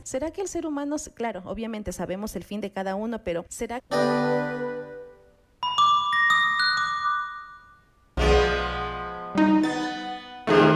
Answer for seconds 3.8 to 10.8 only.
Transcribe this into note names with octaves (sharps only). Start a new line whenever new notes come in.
D3 B3 D4 G4 B4 D#5
B5
D6
A#6
D#6
F#6
D6
B1 F3 G#3 B3 D5
G3 D#4
B3 A6
E2 C3 D#3 A3 D#4 G#4